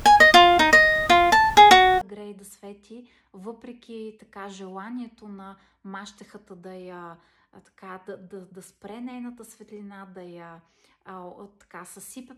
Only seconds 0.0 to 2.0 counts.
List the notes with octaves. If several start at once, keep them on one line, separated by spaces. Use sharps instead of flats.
G#5
D#5
F4
D#4
D#5
F4
A5
G#4
F#4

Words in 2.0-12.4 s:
грее и да свети, въпреки така желанието на мащехата да я така, да, да, да спре нейната светлина, да я а, така съсипе